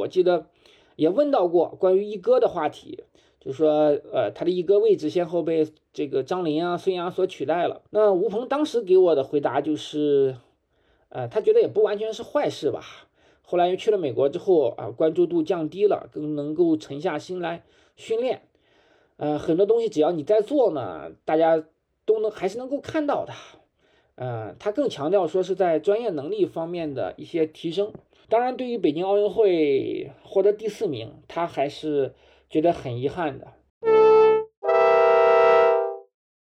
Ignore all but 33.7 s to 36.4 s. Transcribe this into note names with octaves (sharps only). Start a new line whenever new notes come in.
C2 A4
G4 A#4 B4 E5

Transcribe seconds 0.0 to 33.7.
我记得。也问到过关于一哥的话题，就说，呃，他的一哥位置先后被这个张琳啊、孙杨所取代了。那吴鹏当时给我的回答就是，呃，他觉得也不完全是坏事吧。后来又去了美国之后啊，关注度降低了，更能够沉下心来训练。呃，很多东西只要你在做呢，大家都能还是能够看到的。呃，他更强调说是在专业能力方面的一些提升。当然，对于北京奥运会获得第四名，他还是觉得很遗憾的，